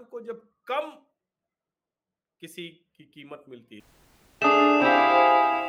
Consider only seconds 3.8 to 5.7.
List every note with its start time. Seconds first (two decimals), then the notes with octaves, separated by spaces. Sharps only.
4.42 A3 D4 G#4 D#6 E7
4.81 C4 E4 G4 C5 F5 G#5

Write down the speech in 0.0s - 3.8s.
को जब कम किसी की कीमत मिलती